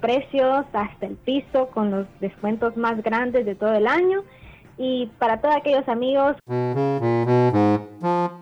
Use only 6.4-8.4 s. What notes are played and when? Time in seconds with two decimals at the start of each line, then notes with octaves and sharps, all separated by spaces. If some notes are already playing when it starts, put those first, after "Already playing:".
6.49 B2
6.74 C#3
7.00 A#2
7.26 B2
7.52 G#2
8.03 F3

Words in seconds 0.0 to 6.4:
precios hasta el piso con los descuentos más grandes de todo el año. Y para todos aquellos amigos